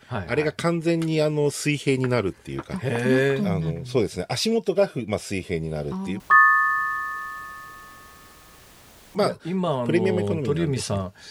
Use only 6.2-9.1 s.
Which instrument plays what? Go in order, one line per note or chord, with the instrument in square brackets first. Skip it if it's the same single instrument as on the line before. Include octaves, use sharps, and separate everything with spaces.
[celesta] C#6 D#6 A6